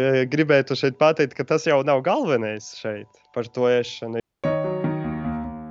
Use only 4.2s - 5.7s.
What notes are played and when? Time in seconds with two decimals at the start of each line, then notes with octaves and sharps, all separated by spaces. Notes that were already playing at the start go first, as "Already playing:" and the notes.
4.44 D#3 C#5 D#5
4.64 F#3
4.84 D#3
5.04 D#2
5.24 D#2
5.44 D#2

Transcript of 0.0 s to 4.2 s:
gribētu šeit pateikt, ka tas jau nav galvenais šeit par to ēšanu.